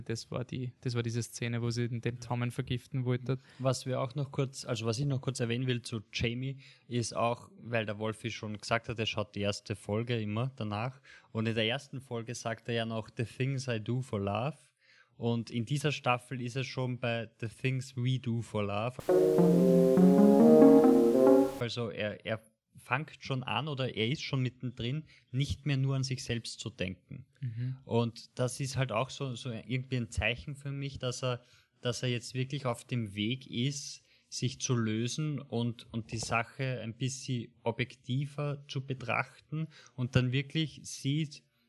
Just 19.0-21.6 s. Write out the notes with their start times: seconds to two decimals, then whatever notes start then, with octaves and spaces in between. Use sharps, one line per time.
19.09 D#3 F#3
19.38 F3
19.53 C3
19.61 F#3
19.67 F3
19.97 C#3 F#3
20.18 G#3
20.39 D#3 A#3
20.62 C#4
20.83 A#2 C4
21.12 C3
21.27 C#4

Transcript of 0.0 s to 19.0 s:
Das war die, das war diese Szene, wo sie den, den Tommen vergiften wollten. Was wir auch noch kurz, also was ich noch kurz erwähnen will zu Jamie, ist auch, weil der Wolfi schon gesagt hat, er schaut die erste Folge immer danach. Und in der ersten Folge sagt er ja noch The Things I Do for Love. Und in dieser Staffel ist er schon bei The Things We Do for Love.